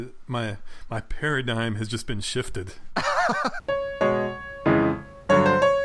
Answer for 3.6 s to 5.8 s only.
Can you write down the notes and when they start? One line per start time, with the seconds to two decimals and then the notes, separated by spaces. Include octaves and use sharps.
3.68 C#5
4.01 B2 G#3 C#5
4.66 F2 C#3 E3 G#3
5.29 G2 D3 F#3 C#5
5.46 C5
5.62 C#5